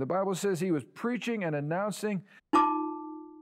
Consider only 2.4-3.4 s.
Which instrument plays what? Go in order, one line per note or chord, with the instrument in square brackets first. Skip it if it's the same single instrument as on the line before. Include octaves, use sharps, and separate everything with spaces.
[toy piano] D#4 F4 A5 D6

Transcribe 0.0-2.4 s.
The Bible says he was preaching and announcing